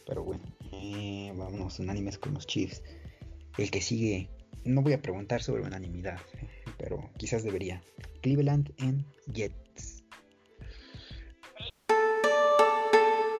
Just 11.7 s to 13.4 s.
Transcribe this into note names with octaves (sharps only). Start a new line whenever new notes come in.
A4
D5
A4
A4